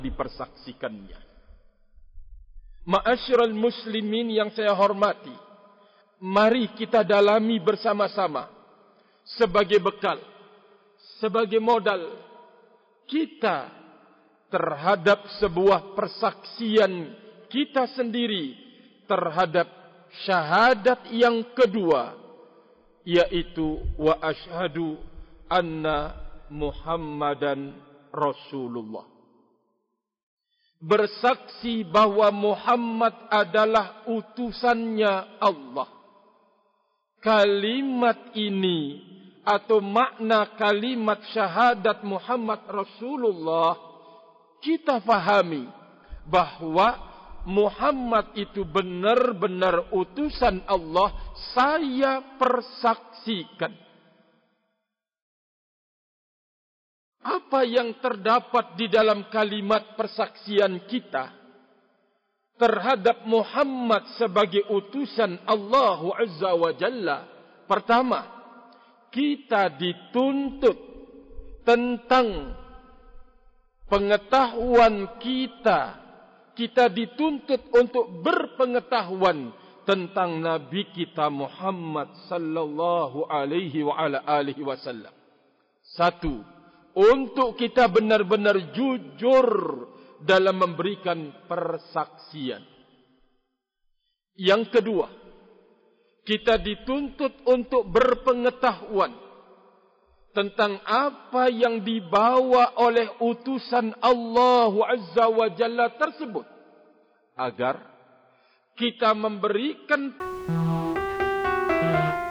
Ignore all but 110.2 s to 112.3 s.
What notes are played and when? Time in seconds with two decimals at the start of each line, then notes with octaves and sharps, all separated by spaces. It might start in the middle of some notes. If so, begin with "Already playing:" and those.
Already playing: F#4
110.48 E3
110.96 G4
111.20 G4
111.44 F#4
111.69 E4
111.82 E3
111.93 D#3 F4